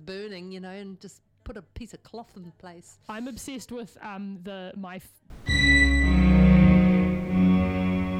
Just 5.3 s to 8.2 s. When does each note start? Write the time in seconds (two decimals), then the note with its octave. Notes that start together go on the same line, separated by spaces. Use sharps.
5.48 C2 C#3 B6
6.00 D#3 F3 F#3
6.63 D#2
7.26 F#2 F#3